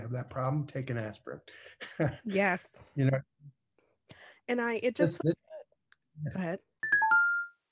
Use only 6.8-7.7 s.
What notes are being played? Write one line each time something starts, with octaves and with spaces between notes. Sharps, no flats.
A6
G#6
A5
F6